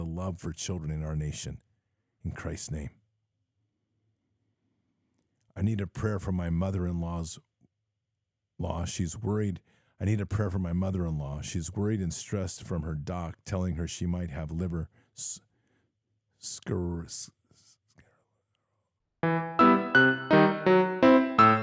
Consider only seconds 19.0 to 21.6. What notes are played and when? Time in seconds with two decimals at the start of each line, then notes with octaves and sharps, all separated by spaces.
19.23 E3
19.59 G3 B3 E4 E6
19.95 C3 F#6
20.31 D#3 G3 D#4
20.66 F#3
21.03 C4 E4
21.38 A2 E6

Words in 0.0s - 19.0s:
love for children in our nation. In Christ's name. I need a prayer for my mother in law's law. She's worried. I need a prayer for my mother in law. She's worried and stressed from her doc telling her she might have liver sclerosis.